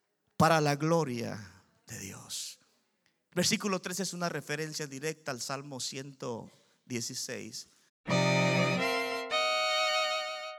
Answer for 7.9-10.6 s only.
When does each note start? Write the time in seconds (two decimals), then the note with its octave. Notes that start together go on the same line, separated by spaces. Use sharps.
8.06 C3 F3 D#4 D5 D#6
8.77 C4 A#4 E5 F5 C6
9.30 D#5 F#5 F6